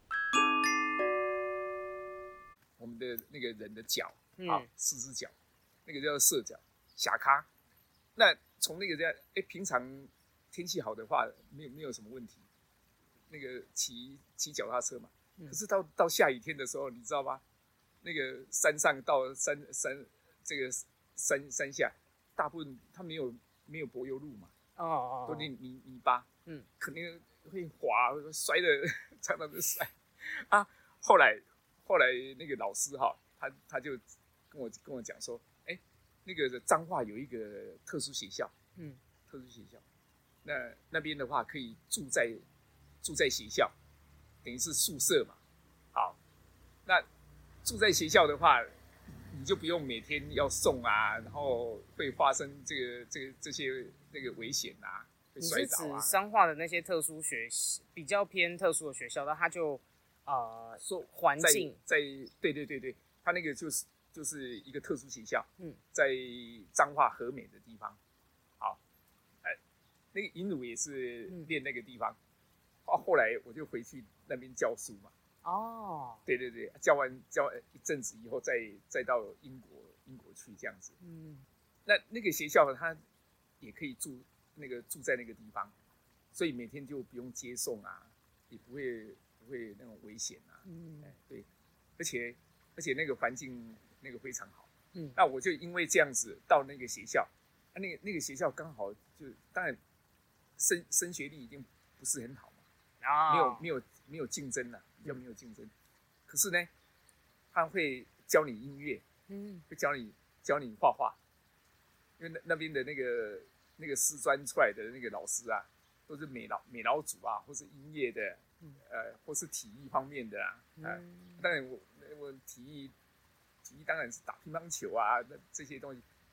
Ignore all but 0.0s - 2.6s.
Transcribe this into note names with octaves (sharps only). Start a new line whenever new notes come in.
E6 G6 G#6
C4 D#4 G#4 D6 D#7 F7
A6 C7
F#4 D5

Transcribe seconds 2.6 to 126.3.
我们的那个人的脚啊，四只脚，那个叫社脚，侠咖。那从那个这样，哎，平常天气好的话，没有没有什么问题。那个骑骑脚踏车嘛，可是到到下雨天的时候，你知道吗？那个山上到山山这个山山下，大部分它没有没有柏油路嘛，哦哦，都泥泥泥巴，嗯，肯定。会滑，摔的常常就摔啊！后来后来那个老师哈，他他就跟我跟我讲说，哎，那个彰化有一个特殊学校，嗯，特殊学校，那那边的话可以住在住在学校，等于是宿舍嘛。好，那住在学校的话，你就不用每天要送啊，然后会发生这个这个这些那个危险啊，会你是指摔倒啊。彰化的那些特殊学习比较偏特殊的学校，那他就呃说环境在对对对对，他那个就是就是一个特殊学校，嗯，在彰化和美的地方。好，哎，那个尹鲁也是嗯练那个地方。哦，后来我就回去那边教书嘛。哦，对对对，教完教一阵子以后，再再到英国英国去这样子。嗯那那个学校它也可以住那个住在那个地方，所以每天就不用接送啊，也不会不会那种危险啊。嗯哎，对，而且而且那个环境那个非常好。嗯那我就因为这样子到那个学校，啊，那个那个学校刚好就当然升升学率已经不是很好嘛，啊，没有没有没有竞争了，比较没有竞争。可是呢，他会教你音乐，嗯会教你教你画画，因为那那边的那个那个师专出来的那个老师啊，都是美劳美劳组啊，或是音乐的，嗯呃，或是体育方面的啊。呃嗯当然我我体育体育当然是打乒乓球啊，那这些东西